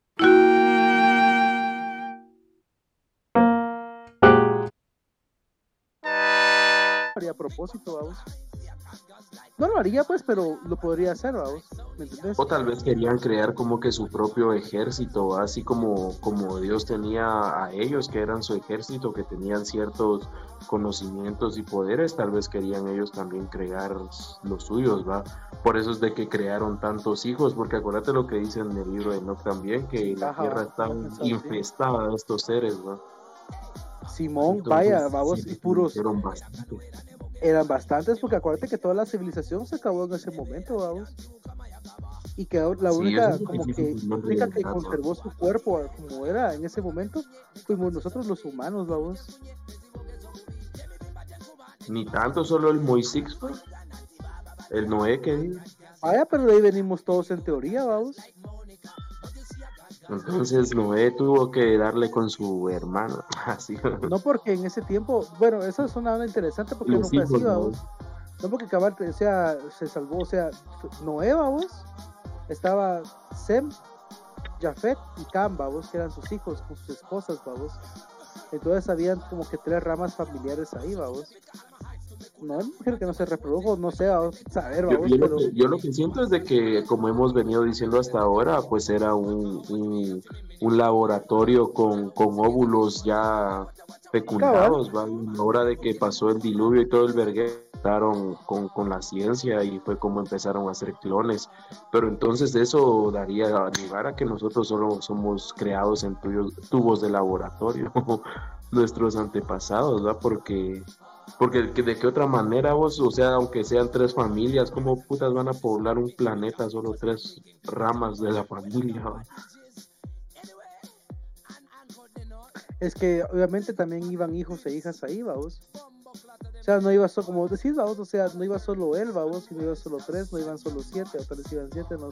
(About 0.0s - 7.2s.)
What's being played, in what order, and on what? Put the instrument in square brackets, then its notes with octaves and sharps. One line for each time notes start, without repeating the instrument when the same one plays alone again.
[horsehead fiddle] A#3 G5 [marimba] E4 F#4
[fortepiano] A#3
A#2 G#3 F#4 G4 D6 F#6
[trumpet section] G3 D#4 B4 [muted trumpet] A5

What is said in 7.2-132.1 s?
haría a propósito, vamos. No lo haría, pues, pero lo podría hacer, vamos. ¿Me O tal vez querían crear como que su propio ejército, así como, como Dios tenía a ellos, que eran su ejército, que tenían ciertos conocimientos y poderes, tal vez querían ellos también crear los suyos, ¿va? Por eso es de que crearon tantos hijos, porque acuérdate lo que dice en el libro de Enoch también, que la tierra está infestada de estos seres, ¿va? Simón, vaya, vamos, y puros. Eran bastantes. Eran bastantes, porque acuérdate que toda la civilización se acabó en ese momento, vamos. Y que la única, como que, única que conservó su cuerpo como era en ese momento, fuimos nosotros los humanos, vamos. Ni tanto, solo el Moisés, pues. El Noé que. Vaya, pero de ahí venimos todos en teoría, vamos. Entonces Noé tuvo que darle con su hermano. Así. No porque en ese tiempo, bueno, eso es una onda interesante porque no fue así, vamos. No porque cabal, o sea, se salvó, o sea, Noé, vamos, estaba Sem, Jafet y Cam, que eran sus hijos con sus esposas, vamos. Entonces habían como que tres ramas familiares ahí, vamos no mujer que no se reprodujo, no sé, a saber, yo, lo que, siento es de que, como hemos venido diciendo hasta ahora, pues era un, un, laboratorio con, con, óvulos ya fecundados, ¿va? hora de que pasó el diluvio y todo el verguero, conectaron con, la ciencia y fue como empezaron a hacer clones. Pero entonces eso daría lugar a que nosotros solo somos creados en tubos de laboratorio, nuestros antepasados, ¿verdad? Porque porque de qué otra manera vos, o sea, aunque sean tres familias, ¿cómo putas van a poblar un planeta solo tres ramas de la familia? Es que obviamente también iban hijos e hijas ahí, vamos. O sea, no iba solo, como decís, vamos, o sea, no iba solo él, vamos, no iba solo tres, no iban solo siete, o tal vez iban siete, no